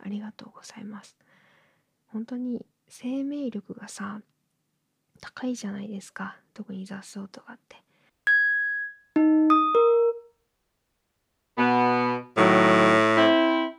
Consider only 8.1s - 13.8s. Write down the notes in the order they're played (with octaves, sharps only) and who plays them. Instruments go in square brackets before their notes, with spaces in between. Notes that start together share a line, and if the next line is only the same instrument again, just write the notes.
[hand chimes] G#6
D#4
D#6
A#4
[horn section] B2 B3
[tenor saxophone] A2 [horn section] D#3 F#3
[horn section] C4 E4